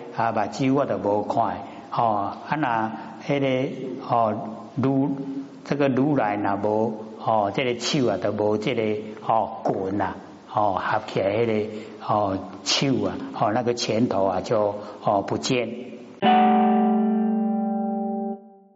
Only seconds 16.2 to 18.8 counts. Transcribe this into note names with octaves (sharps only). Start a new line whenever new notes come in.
G3 A3 F#5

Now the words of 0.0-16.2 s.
啊，目睭我都无看。哦，啊那迄个哦，如这个如来那无哦，这个手啊都无这个哦滚呐，哦合起来迄个哦手啊，哦那个拳头啊就哦不见。